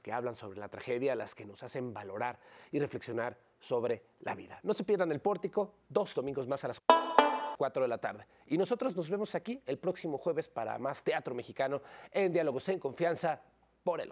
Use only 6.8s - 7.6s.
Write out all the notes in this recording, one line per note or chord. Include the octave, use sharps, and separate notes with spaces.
E4
D4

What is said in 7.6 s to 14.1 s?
4 de la tarde. Y nosotros nos vemos aquí el próximo jueves para más teatro mexicano en Diálogos en Confianza por el